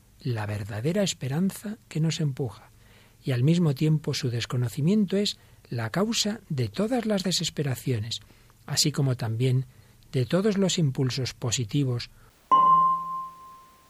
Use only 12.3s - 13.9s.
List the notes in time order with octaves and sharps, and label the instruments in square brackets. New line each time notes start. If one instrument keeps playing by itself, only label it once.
[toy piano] C6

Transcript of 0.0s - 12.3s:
la verdadera esperanza que nos empuja y al mismo tiempo su desconocimiento es la causa de todas las desesperaciones, así como también de todos los impulsos positivos